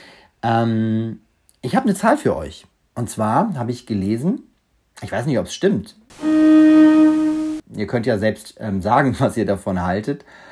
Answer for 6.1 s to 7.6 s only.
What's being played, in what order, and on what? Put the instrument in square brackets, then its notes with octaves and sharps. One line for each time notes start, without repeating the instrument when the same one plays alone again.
[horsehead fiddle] D#4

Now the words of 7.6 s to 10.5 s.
Ihr könnt ja selbst ähm, sagen, was ihr davon haltet.